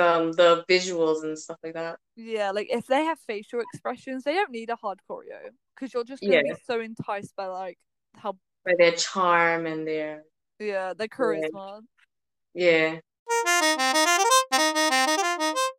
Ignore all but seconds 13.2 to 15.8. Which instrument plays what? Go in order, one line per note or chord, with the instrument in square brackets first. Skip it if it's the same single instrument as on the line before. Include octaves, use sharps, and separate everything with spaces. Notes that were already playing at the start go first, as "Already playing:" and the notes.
[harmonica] A#4
F4
D#4
C4
D#4
F4
G4
A#4
C5
C4
D#4
D#4
C4
D#4
G4
F4
D#4
C5